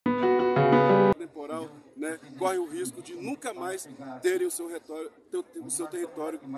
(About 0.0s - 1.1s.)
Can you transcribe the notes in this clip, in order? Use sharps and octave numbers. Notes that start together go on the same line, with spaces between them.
B3
F#4
F#4
C#3
B3
G3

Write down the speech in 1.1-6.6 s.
temporal, né, corre o risco de nunca mais terem o seu, o seu território